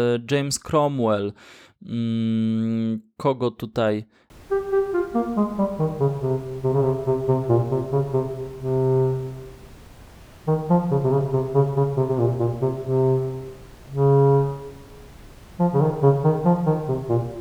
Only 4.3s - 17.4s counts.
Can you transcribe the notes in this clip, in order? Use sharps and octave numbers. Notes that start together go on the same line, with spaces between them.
G4
G4
F4
A#3
G#3
G3
D#3
C#3
C3
C3
C#3
C3
C3
C3
A#2
C3
C#3
C3
C3
D#3
F3
C#3
C3
C#3
C3
C#3
C#3
C3
C3
A#2
A#2
C3
C3
C#3
F3
C#3
D#3
C#3
D#3
F3
D#3
C3
A#2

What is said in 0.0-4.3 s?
James Cromwell, kogo tutaj